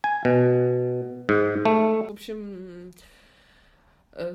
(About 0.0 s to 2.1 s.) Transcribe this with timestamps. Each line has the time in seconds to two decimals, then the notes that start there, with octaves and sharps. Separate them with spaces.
0.04 G#5
0.25 B2
1.29 G#2
1.65 A3